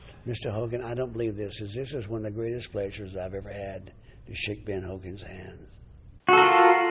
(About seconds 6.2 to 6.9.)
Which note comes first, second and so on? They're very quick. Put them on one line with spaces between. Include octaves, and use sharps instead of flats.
F#4 A4 A#4 F4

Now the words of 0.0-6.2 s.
"Mr. Hogan, I don't believe this. Is this is one of the greatest pleasures I've ever had to shake Ben Hogan's hands."